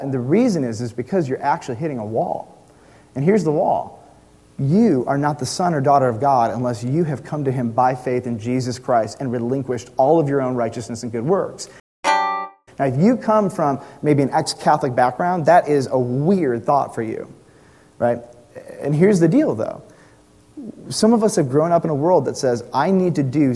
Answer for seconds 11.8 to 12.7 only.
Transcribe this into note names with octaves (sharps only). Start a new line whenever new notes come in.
F#3 G3 D4 G4